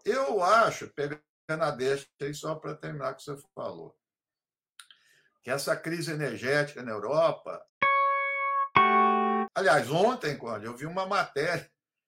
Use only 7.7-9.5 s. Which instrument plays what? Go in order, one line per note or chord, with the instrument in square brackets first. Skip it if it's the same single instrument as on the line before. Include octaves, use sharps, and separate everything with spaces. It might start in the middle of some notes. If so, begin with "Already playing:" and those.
[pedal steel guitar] C#5
A3 F#4 G4 C#6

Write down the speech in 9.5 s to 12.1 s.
Aliás, ontem, quando eu vi uma matéria,